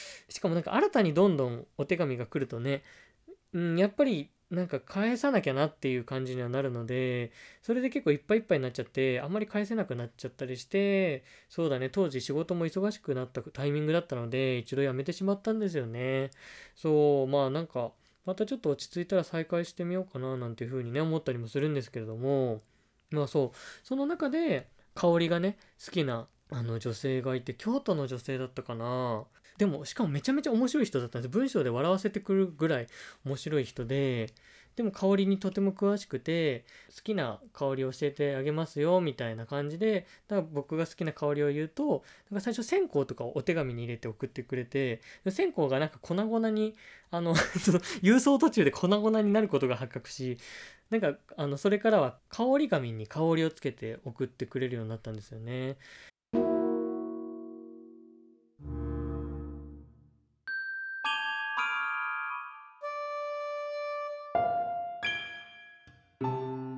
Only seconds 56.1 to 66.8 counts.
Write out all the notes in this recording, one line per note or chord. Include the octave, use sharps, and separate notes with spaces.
A#3 E4 F#4
D2 A#2
G6
A5 D6 G#6 D#7 F7 G7
B5 C#6 D#6 F6 D7 D#7
D5
F5
G#6 D7 G7
C3 A5